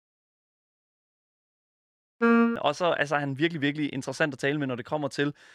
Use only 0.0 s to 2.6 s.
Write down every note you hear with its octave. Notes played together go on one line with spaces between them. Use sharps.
A#3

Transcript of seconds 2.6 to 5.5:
Og så altså, er han virkelig, virkelig interessant at tale med, når det kommer til